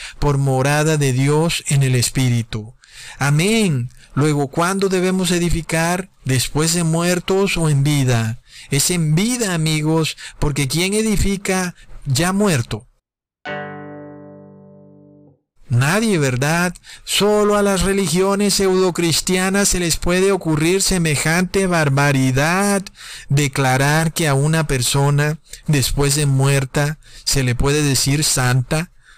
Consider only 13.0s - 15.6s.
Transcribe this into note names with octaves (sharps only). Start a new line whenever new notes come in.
G2 D3 F#5